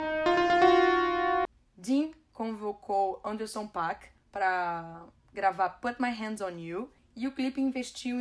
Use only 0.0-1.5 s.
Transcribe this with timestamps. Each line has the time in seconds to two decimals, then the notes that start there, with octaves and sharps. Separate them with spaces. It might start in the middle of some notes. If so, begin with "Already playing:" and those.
Already playing: D#4
0.26 F4
0.37 F4
0.50 F4
0.62 F#4